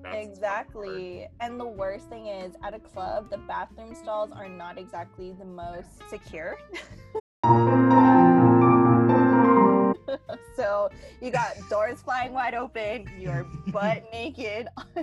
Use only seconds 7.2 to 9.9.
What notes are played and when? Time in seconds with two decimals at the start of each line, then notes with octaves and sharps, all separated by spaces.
7.43 A#2 A#5
7.67 C4
7.91 C4 A#5
7.98 A5
8.05 G5
8.12 F3 A5
8.38 A#2
8.61 A#2 D6
8.85 A#2
9.09 C4 A5
9.32 A#3 A#5
9.44 C6
9.56 G3 A#5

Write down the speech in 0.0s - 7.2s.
That's Exactly. And the worst thing is, at a club, the bathroom stalls are not exactly the most secure.